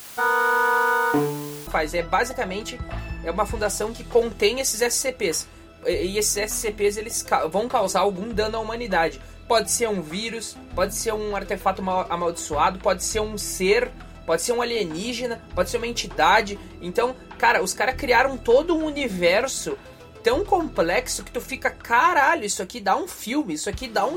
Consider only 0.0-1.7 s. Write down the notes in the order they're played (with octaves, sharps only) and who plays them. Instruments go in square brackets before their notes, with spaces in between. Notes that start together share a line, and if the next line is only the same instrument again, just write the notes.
[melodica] B3 A#4 F#5
[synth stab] D3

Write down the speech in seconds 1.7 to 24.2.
faz? É basicamente é uma fundação que contém esses SCPs. E, e esses SCPs eles ca vão causar algum dano à humanidade. Pode ser um vírus, pode ser um artefato amaldiçoado, pode ser um ser, pode ser um alienígena, pode ser uma entidade. Então, cara, os caras criaram todo um universo tão complexo que tu fica, caralho, isso aqui dá um filme, isso aqui dá um